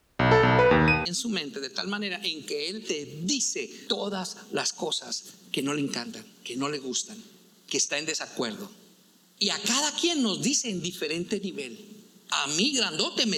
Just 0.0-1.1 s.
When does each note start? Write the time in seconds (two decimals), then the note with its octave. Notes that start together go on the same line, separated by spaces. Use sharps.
0.19 B1
0.31 A4
0.43 B1
0.59 B4
0.71 D#2
0.88 D#7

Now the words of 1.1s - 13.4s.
en su mente de tal manera en que Él te dice todas las cosas que no le encantan, que no le gustan, que está en desacuerdo. Y a cada quien nos dice en diferente nivel. A mí, grandote, me